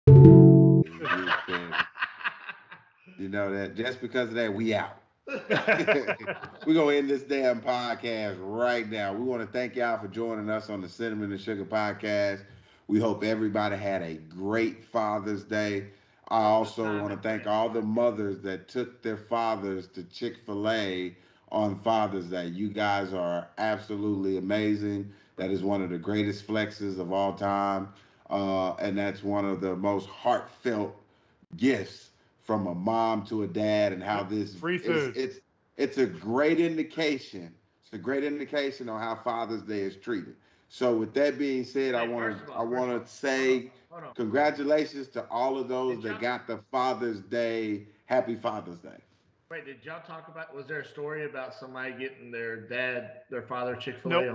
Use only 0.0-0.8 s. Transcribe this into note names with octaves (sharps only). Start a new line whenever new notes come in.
C#3 A4
F#4
F#3 C#4 E4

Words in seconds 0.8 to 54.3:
You petty. You know that just because of that, we out. We're gonna end this damn podcast right now. We want to thank y'all for joining us on the Cinnamon and Sugar Podcast. We hope everybody had a great Father's Day. I also want to thank all the mothers that took their fathers to Chick fil A on Father's Day. You guys are absolutely amazing. That is one of the greatest flexes of all time. Uh, and that's one of the most heartfelt gifts from a mom to a dad and how this Free is- food. it's it's a great indication. It's a great indication on how Father's Day is treated. So with that being said, I want to I want to say Hold on. congratulations to all of those Did that got the Father's Day. Happy Father's Day. Wait, did y'all talk about? Was there a story about somebody getting their dad, their father, Chick Fil A Nope.